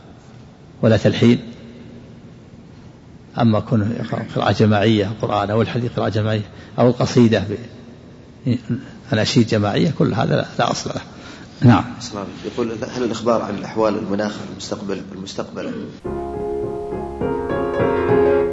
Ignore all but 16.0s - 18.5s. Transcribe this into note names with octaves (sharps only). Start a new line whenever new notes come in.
C#2 C#3 F3 F4
C#2 C#3 F3 G#4
C#2 C#3 F3
C#2 C#3 F3 G#4
F2 C#3 F3 A#4
F2 C#3 F3 C#5
C#5
F2 C#3 F3 A#4
F4
F2 C#3 F3 G#4
C#4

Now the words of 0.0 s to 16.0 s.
ولا تلحين. أما كونه يقرأ قراءة جماعية القرآن أو الحديث قراءة جماعية أو القصيدة أناشيد جماعية كل هذا لا أصل له. نعم. يقول هل الإخبار عن الأحوال المناخ المستقبل المستقبل